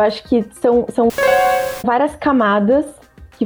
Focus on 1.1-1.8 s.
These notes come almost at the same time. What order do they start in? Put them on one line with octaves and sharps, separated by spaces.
C#5 C5 F#5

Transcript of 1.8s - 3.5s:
várias camadas que